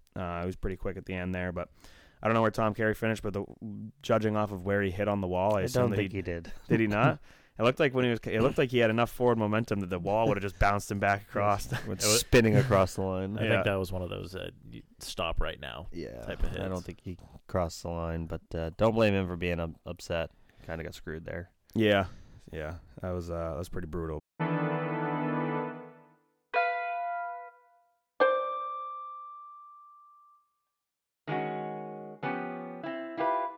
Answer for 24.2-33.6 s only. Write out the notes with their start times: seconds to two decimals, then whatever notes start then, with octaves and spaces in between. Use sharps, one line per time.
24.39 D#3 E3 B3 D4 A4 B4
26.54 B4 F5
28.20 C5 D5 D6
31.27 D#3 G#3 C#4 F#4
32.23 F3 B3 C#4 G4
32.83 C4 E4
33.17 E4 F4 G4 B4